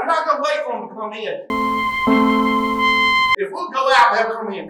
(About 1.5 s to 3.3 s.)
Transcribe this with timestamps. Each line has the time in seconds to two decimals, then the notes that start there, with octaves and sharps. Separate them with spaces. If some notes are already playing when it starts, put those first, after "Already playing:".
Already playing: A3 C4 C6
2.07 A3 C4
2.77 C6